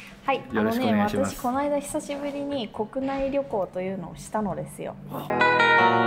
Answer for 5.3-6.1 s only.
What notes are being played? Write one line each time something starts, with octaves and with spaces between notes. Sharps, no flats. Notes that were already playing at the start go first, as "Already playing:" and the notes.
Already playing: E2 B2 G#3
B4
A#4
A#2 F#3